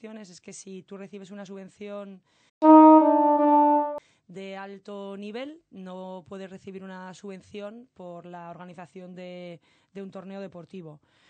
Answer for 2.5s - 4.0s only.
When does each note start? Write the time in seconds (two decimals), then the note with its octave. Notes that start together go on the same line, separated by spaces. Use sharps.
2.63 D#4
3.01 D4
3.39 D4